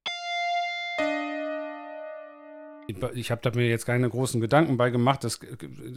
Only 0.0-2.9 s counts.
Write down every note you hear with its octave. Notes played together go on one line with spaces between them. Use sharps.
F5
D4 D#5